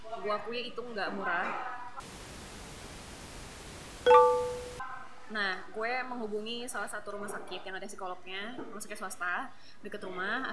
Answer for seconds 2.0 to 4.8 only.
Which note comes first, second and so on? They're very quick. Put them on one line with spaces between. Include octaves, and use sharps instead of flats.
B4 A5 D6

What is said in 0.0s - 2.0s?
gue akui itu nggak murah